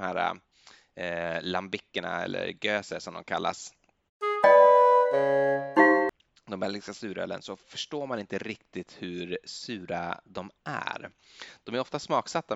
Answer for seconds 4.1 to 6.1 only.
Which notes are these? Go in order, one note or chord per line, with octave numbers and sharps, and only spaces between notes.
G#4
B4 D5 D#5 G5
C#3
D#4 G4 C5 F5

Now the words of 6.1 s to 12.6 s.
de belgiska surölen så förstår man inte riktigt hur sura de är. De är ofta smaksatta